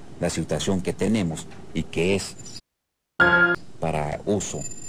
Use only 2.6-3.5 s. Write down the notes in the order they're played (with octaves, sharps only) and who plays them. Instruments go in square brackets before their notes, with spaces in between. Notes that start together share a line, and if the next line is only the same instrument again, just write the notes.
[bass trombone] F3 [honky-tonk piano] F6 G#6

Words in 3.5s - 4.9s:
para uso